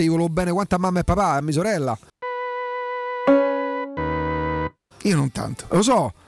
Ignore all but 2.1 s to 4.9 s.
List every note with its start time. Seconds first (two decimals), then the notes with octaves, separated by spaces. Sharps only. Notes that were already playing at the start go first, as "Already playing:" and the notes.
2.22 B4
3.27 C#4
3.97 D#2 B4